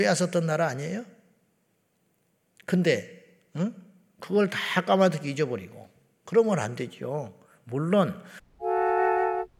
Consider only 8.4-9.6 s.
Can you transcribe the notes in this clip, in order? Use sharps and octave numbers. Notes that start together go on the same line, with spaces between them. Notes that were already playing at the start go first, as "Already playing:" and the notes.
F#4 A4 F5 G#5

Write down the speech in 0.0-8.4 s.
빼앗았던 나라 아니에요? 근데 응? 그걸 다 까마득히 잊어버리고 그러면 안 되죠. 물론